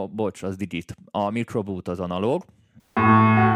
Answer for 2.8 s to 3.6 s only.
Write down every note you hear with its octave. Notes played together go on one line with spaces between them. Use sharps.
A2
F#4